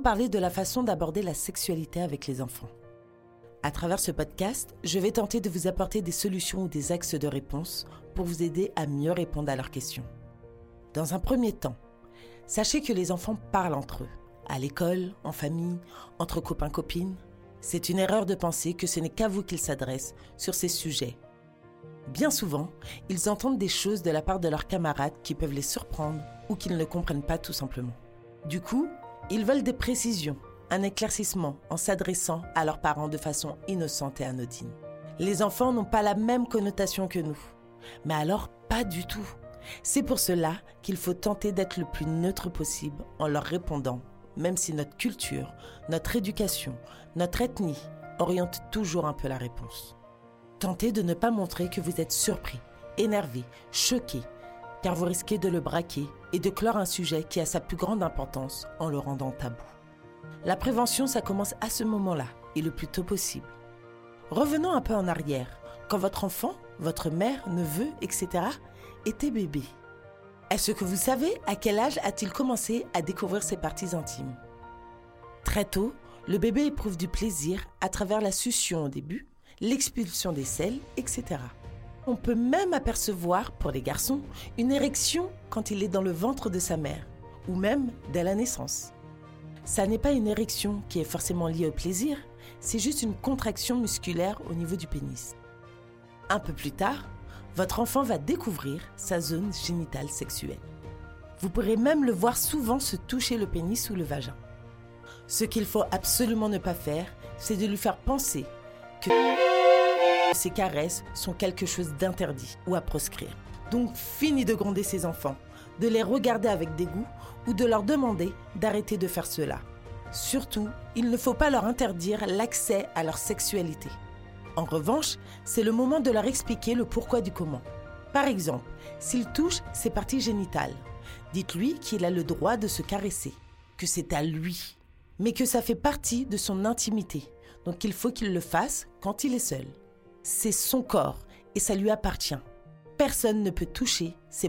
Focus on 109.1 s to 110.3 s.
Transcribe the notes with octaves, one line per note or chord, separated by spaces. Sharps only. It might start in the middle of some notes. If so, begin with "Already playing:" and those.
Already playing: C4 F4 A#4
F#4 C5 F5
F4 C5 F#5 A5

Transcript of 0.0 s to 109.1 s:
parler de la façon d'aborder la sexualité avec les enfants. À travers ce podcast, je vais tenter de vous apporter des solutions ou des axes de réponse pour vous aider à mieux répondre à leurs questions. Dans un premier temps, sachez que les enfants parlent entre eux, à l'école, en famille, entre copains-copines. C'est une erreur de penser que ce n'est qu'à vous qu'ils s'adressent sur ces sujets. Bien souvent, ils entendent des choses de la part de leurs camarades qui peuvent les surprendre ou qu'ils ne comprennent pas tout simplement. Du coup, ils veulent des précisions, un éclaircissement en s'adressant à leurs parents de façon innocente et anodine. Les enfants n'ont pas la même connotation que nous. Mais alors, pas du tout. C'est pour cela qu'il faut tenter d'être le plus neutre possible en leur répondant, même si notre culture, notre éducation, notre ethnie orientent toujours un peu la réponse. Tentez de ne pas montrer que vous êtes surpris, énervé, choqué, car vous risquez de le braquer et de clore un sujet qui a sa plus grande importance en le rendant tabou. La prévention, ça commence à ce moment-là et le plus tôt possible. Revenons un peu en arrière, quand votre enfant, votre mère, neveu, etc. était bébé. Est-ce que vous savez à quel âge a-t-il commencé à découvrir ses parties intimes? Très tôt, le bébé éprouve du plaisir à travers la succion au début, l'expulsion des selles, etc. On peut même apercevoir, pour les garçons, une érection quand il est dans le ventre de sa mère, ou même dès la naissance. Ça n'est pas une érection qui est forcément liée au plaisir, c'est juste une contraction musculaire au niveau du pénis. Un peu plus tard, votre enfant va découvrir sa zone génitale sexuelle. Vous pourrez même le voir souvent se toucher le pénis ou le vagin. Ce qu'il faut absolument ne pas faire, c'est de lui faire penser que